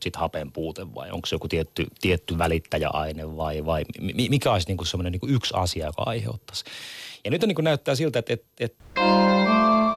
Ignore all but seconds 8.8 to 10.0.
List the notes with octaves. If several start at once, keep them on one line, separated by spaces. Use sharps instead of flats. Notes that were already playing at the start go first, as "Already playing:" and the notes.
G3 D#4 F4 C5
A3 D6